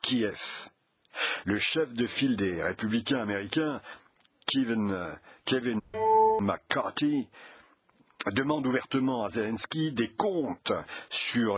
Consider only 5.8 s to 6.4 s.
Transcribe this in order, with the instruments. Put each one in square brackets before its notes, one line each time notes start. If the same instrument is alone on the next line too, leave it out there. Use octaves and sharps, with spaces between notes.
[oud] A3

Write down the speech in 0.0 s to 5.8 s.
Kiev. Le chef de file des républicains américains, Kevin Kevin